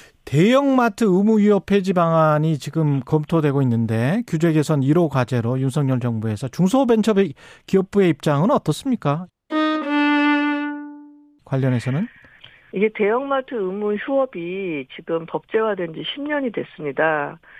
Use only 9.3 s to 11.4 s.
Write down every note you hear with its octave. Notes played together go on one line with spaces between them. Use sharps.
D#4
D4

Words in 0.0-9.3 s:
대형마트 의무 위협 폐지 방안이 지금 검토되고 있는데 규제 개선 1호 과제로 윤석열 정부에서 중소벤처기업부의 입장은 어떻습니까?